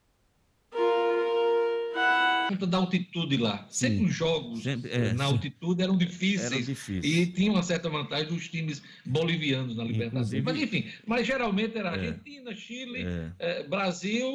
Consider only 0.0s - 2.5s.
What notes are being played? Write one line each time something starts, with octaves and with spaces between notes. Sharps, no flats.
F4 A#4
A#4
E4 F#5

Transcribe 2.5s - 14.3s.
conta da altitude lá. Sempre sim. os jogos Sempre, é, na altitude eram difíceis, eram difíceis. E tinha uma certa vantagem dos times bolivianos na Libertadores. Mas enfim, mas geralmente era é. Argentina, é, Chile, é. Brasil